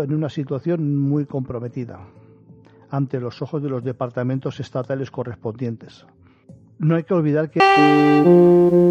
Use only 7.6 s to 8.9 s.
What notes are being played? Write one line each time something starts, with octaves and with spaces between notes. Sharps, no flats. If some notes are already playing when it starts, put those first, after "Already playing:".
Already playing: G4
D3
F3
F3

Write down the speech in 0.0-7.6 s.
en una situación muy comprometida ante los ojos de los departamentos estatales correspondientes. No hay que olvidar que